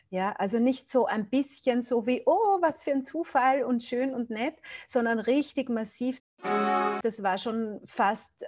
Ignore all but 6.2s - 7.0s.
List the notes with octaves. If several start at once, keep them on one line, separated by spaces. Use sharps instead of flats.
G#3 C#4 F#4 F#5 D#6 E6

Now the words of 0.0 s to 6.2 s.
Ja, also nicht so ein bisschen so wie, oh, was für ein Zufall und schön und nett, sondern richtig massiv.